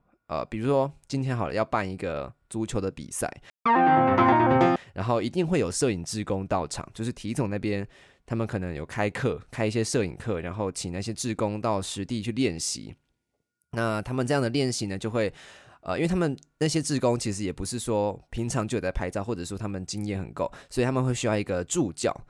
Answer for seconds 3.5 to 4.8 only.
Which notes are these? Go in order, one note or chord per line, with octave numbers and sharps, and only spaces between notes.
A#3
F3 C4
D#3
A#2
G2
A#2 C4
A#2
D#4
A#2
C3 C4
F3